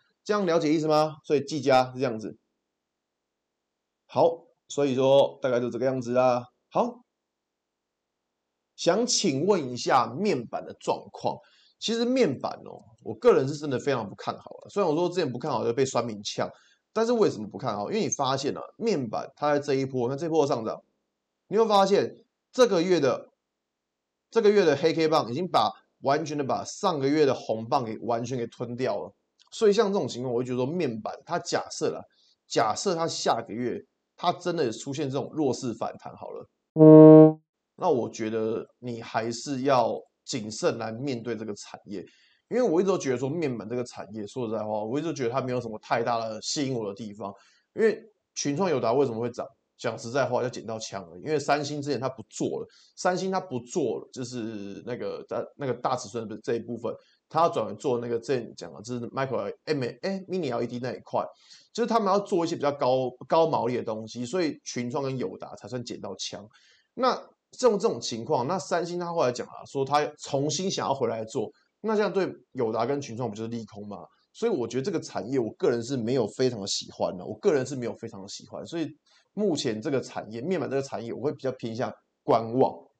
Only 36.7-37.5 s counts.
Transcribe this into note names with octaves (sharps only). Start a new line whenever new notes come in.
D#3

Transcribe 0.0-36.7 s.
这样了解意思吗？所以技嘉是这样子。好，所以说大概就这个样子啦。好，想请问一下面板的状况。其实面板哦，我个人是真的非常不看好了。虽然我说之前不看好就被酸民呛，但是为什么不看好？因为你发现了、面板它在这一波，那这一波上涨，你会发现这个月的 这个月的黑 K 棒已经把完全的把上个月的红棒给完全给吞掉了。所以像这种情况，我就觉得说面板它假设了，假设它下个月。它真的出现这种弱势反弹好了，